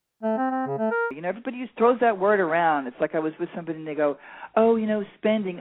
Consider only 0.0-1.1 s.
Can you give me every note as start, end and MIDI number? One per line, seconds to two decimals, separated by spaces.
0.23 0.34 57
0.37 0.47 60
0.51 0.66 60
0.67 0.76 49
0.78 0.89 57
0.91 1.06 70